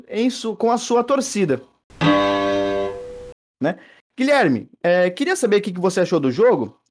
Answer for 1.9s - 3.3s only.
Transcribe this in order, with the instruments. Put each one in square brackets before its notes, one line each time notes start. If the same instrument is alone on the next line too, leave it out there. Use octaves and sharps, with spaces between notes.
[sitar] E2 G2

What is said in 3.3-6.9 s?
Né? Guilherme, é, queria saber o que você achou do jogo.